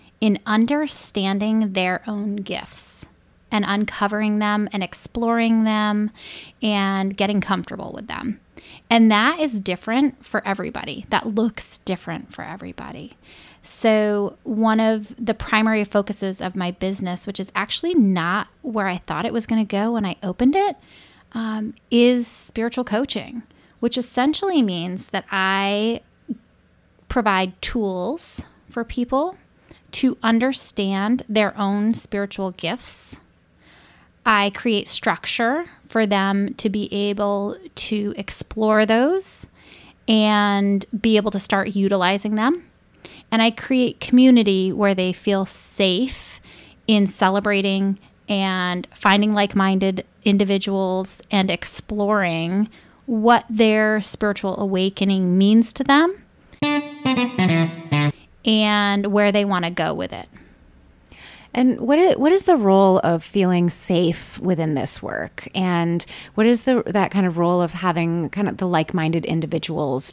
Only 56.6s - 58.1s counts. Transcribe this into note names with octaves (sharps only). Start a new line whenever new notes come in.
D4
C4
B3
F#3
E3
D3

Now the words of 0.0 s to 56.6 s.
in understanding their own gifts and uncovering them and exploring them and getting comfortable with them. And that is different for everybody. That looks different for everybody. So, one of the primary focuses of my business, which is actually not where I thought it was going to go when I opened it, um, is spiritual coaching, which essentially means that I provide tools for people to understand their own spiritual gifts. I create structure for them to be able to explore those and be able to start utilizing them and I create community where they feel safe in celebrating and finding like minded individuals and exploring what their spiritual awakening means to them